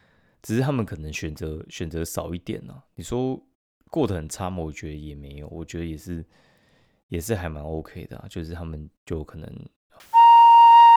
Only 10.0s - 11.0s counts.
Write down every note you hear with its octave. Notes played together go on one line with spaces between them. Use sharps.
A#5